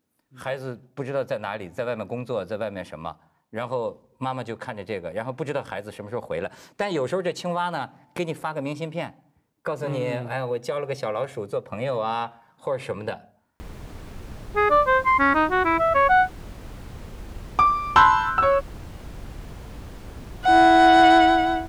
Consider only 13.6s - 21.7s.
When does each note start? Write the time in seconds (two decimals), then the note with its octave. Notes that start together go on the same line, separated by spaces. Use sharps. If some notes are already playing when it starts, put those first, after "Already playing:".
14.56 G#4
14.70 D5
14.87 C5
15.06 C6
15.19 C#4
15.35 D#4
15.51 F#4
15.65 E4
15.79 E5
15.95 C#5
16.09 F#5
17.59 D6
17.96 A5 B5 C6 E6 F#6 G6
18.38 C#5 E6
20.44 E4 F#5